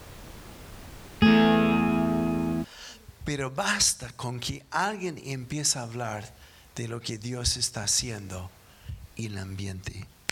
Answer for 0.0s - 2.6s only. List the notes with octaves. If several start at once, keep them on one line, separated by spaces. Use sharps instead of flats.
E2 A3 G#4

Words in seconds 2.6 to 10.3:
Pero basta con que alguien empiece a hablar de lo que Dios está haciendo y el ambiente